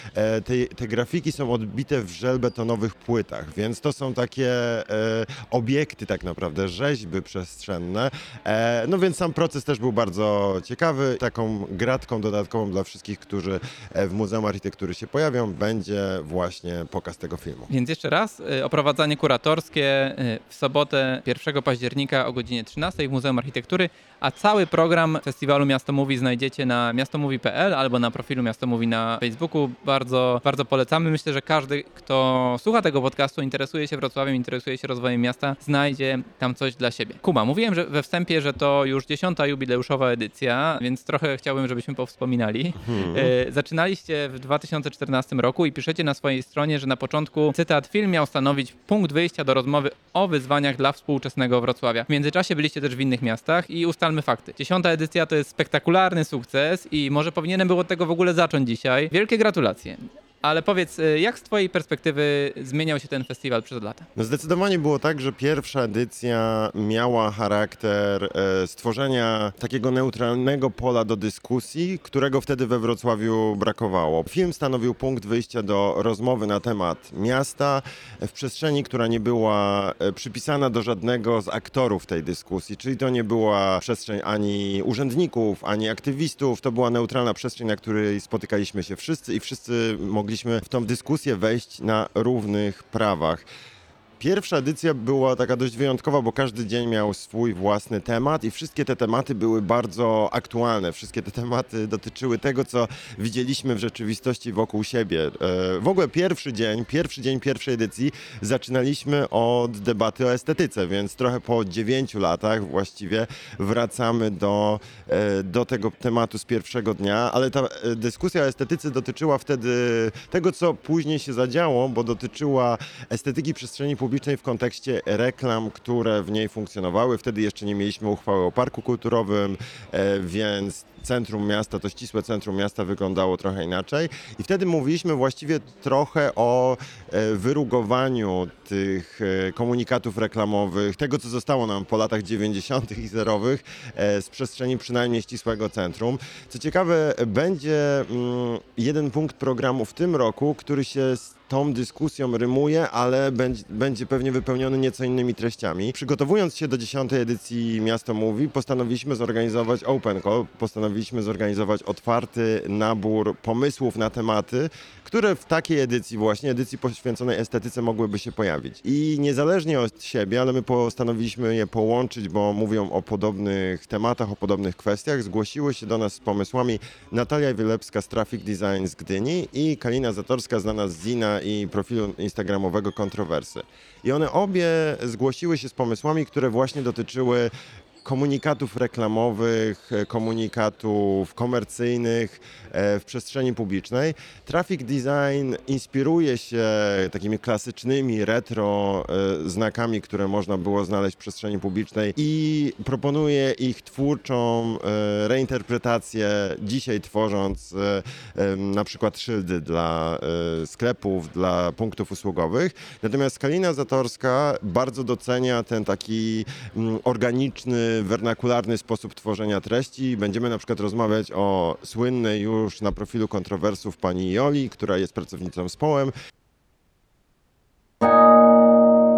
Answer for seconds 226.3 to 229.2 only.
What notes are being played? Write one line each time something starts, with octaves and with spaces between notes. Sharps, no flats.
A#2 D#4 F#5 G#5